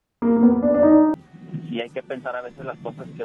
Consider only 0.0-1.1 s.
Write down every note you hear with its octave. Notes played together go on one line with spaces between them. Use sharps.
A#3
A#3
B3
D4
D4
D#4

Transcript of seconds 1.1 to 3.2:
sí hay que pensar a veces las cosas que